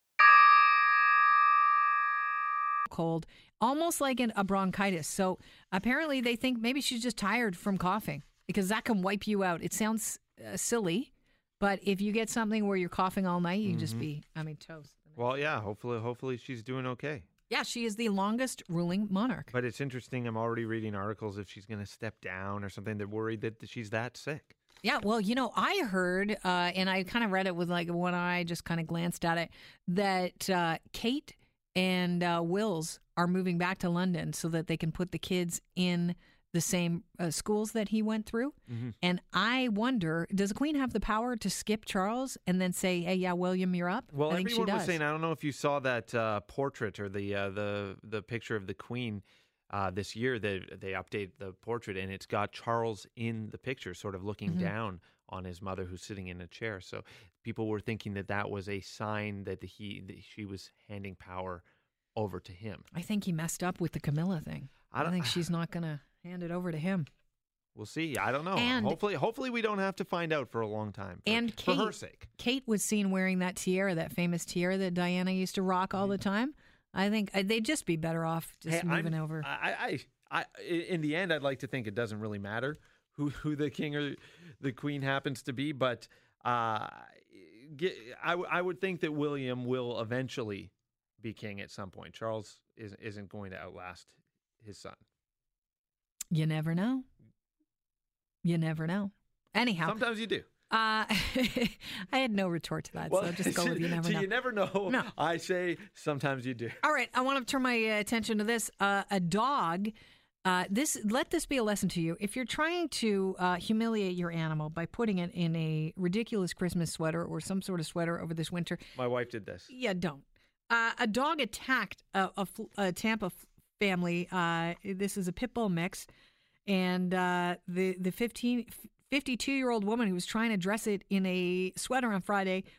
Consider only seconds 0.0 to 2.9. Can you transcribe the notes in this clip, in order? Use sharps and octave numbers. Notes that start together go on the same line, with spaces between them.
D6 D#6 G#6 A#6 D7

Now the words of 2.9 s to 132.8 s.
cold, almost like an, a bronchitis. So apparently, they think maybe she's just tired from coughing because that can wipe you out. It sounds uh, silly, but if you get something where you're coughing all night, you mm-hmm. just be, I mean, toast. Well, yeah. Hopefully, hopefully she's doing okay. Yeah, she is the longest ruling monarch. But it's interesting. I'm already reading articles if she's going to step down or something. They're worried that she's that sick. Yeah, well, you know, I heard, uh, and I kind of read it with like one eye, just kind of glanced at it, that uh, Kate and uh, Wills are moving back to London so that they can put the kids in the same uh, schools that he went through. Mm-hmm. And I wonder, does the Queen have the power to skip Charles and then say, "Hey, yeah, William, you're up"? Well, everyone was saying, I don't know if you saw that uh, portrait or the uh, the the picture of the Queen. Uh, this year, they they update the portrait, and it's got Charles in the picture, sort of looking mm-hmm. down on his mother, who's sitting in a chair. So people were thinking that that was a sign that he that she was handing power over to him. I think he messed up with the Camilla thing. I, don't, I think she's not gonna hand it over to him. We'll see. I don't know. And hopefully, hopefully we don't have to find out for a long time. For, and Kate, for her sake, Kate was seen wearing that tiara, that famous tiara that Diana used to rock all the time. I think uh, they'd just be better off just hey, moving I'm, over. I, I, I, in the end, I'd like to think it doesn't really matter who who the king or the queen happens to be, but uh, I, I would think that William will eventually be king at some point. Charles is, isn't going to outlast his son. You never know. You never know. Anyhow, sometimes you do. Uh, I had no retort to that, well, so just go with you never know. You never know. No. I say sometimes you do. All right, I want to turn my attention to this. Uh, a dog. Uh, this let this be a lesson to you. If you're trying to uh, humiliate your animal by putting it in a ridiculous Christmas sweater or some sort of sweater over this winter, my wife did this. Yeah, don't. Uh, a dog attacked a, a, a Tampa family. Uh, this is a pit bull mix, and uh, the the 15, 52 year old woman who was trying to dress it in a sweater on Friday